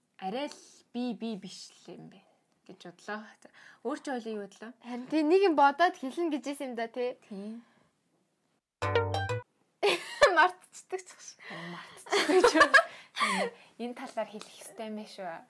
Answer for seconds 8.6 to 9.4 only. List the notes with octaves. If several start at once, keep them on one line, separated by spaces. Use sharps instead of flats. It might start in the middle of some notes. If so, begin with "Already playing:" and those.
G2 B2 D3
A#4
G5
A2 B4